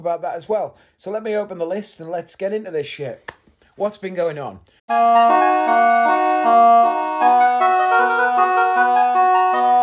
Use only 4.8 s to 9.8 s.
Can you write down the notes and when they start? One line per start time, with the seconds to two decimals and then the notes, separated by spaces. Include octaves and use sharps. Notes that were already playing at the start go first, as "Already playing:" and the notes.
4.89 A#3 G#5
5.15 A#5
5.28 D#4 F#4
5.41 G#5
5.67 A#3 F#5
6.05 D#4 F#4
6.44 A#3
6.83 D#4 F#4
7.21 B3 G#5
7.40 F#5
7.60 F#4 E5
7.79 D#5
7.91 A#4
7.98 B3 B4
8.09 A#4
8.19 B4
8.37 F#4 G#4
8.57 A#4
8.76 B3 B4
8.96 G#5
9.15 F#4
9.34 A#5
9.53 B3 D#5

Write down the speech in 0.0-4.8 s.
about that as well. So let me open the list and let's get into this shit. What's been going on?